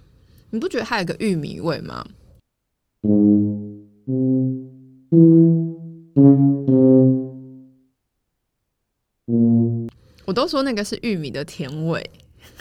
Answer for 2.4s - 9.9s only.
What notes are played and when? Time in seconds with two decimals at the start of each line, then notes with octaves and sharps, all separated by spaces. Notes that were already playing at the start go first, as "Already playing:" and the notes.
3.04 G#2
4.08 C3
5.12 E3
6.17 C#3
6.68 C3
9.28 A#2